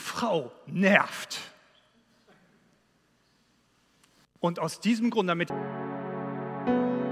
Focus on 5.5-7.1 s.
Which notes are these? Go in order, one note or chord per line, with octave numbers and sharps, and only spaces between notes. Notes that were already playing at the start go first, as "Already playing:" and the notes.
Already playing: C#3 F#3 A3 G#4
B3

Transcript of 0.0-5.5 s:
Frau nervt. Und aus diesem Grund, damit